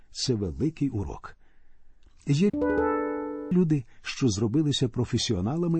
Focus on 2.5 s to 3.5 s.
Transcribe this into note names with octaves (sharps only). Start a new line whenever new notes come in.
D4
B4
G#4
A4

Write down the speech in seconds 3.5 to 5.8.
люди, що зробилися професіоналами